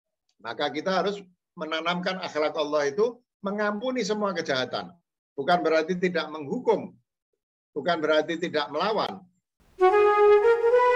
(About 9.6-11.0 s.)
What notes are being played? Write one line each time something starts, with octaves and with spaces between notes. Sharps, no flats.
F#4
G#4
A#4
A#4
B4